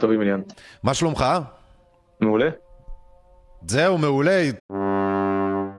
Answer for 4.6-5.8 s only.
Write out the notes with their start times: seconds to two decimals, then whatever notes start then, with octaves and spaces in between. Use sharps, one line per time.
4.71 G2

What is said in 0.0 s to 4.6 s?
טובים עניין. מה שלומך? מעולה. זהו, מעולה,